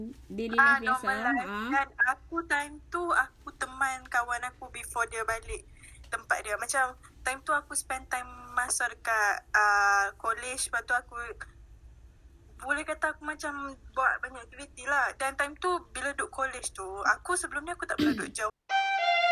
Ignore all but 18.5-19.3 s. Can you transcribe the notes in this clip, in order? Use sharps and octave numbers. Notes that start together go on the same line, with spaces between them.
G5
F5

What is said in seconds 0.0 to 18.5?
daily life biasa. normal life. Ha. Dan aku time tu Aku teman kawan aku Before dia balik Tempat dia Macam Time tu aku spend time Masa dekat uh, College Lepas tu aku boleh kata aku macam buat banyak aktiviti lah. Dan time tu bila duduk college tu, aku sebelum ni aku tak pernah duduk jauh